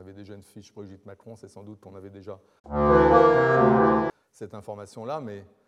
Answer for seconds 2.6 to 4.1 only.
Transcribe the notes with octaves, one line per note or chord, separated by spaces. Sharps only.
D2
E3
A#3
C3
D2
E3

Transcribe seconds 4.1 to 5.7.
cette information-là, mais